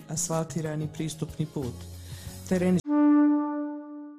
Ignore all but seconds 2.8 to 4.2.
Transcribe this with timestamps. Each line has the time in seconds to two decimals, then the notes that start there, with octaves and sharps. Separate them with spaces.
2.86 D4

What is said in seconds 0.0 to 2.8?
asfaltirani pristupni put. Tereni